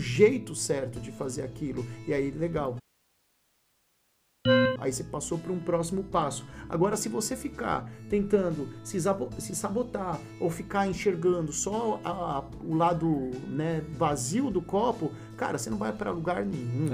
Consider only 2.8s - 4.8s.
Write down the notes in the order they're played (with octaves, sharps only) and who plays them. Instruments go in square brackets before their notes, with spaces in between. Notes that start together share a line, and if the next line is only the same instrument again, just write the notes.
[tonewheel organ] A#2 B3 [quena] C5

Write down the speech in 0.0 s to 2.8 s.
jeito certo de fazer aquilo. E aí, legal,